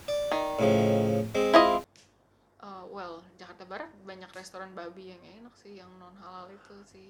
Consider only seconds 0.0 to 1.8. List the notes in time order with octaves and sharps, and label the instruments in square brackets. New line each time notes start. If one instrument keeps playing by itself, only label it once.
[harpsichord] D5
[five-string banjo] D#3
[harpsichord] A2 C#3 F3
G#3 C4
[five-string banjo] E4 F4 D#5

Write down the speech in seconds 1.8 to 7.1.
Eh, well, Jakarta Barat banyak restoran babi yang enak sih, yang non halal itu sih.